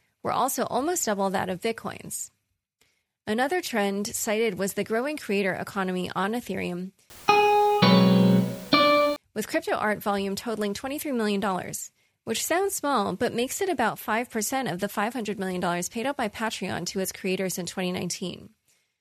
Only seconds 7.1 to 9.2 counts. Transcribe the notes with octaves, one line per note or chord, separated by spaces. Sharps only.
G#4
B1 F#3 G#3 C4 B4 C#5
D4 D5